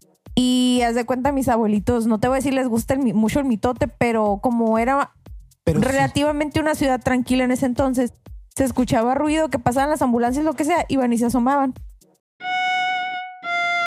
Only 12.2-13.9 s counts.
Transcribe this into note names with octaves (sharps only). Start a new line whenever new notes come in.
F#5
F5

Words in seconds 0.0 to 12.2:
Y haz de cuenta, mis abuelitos, no te voy a decir les gusta el mi- mucho el mitote, pero como era Pero sí. relativamente una ciudad tranquila en ese entonces, se escuchaba ruido, que pasaban las ambulancias, lo que sea, iban y se asomaban.